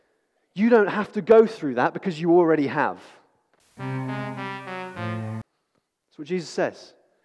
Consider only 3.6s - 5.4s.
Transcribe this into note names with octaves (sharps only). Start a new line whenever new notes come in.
C3 G3
G#3
G3
F#3
A2 F3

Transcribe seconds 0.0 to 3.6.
you don't have to go through that because you already have.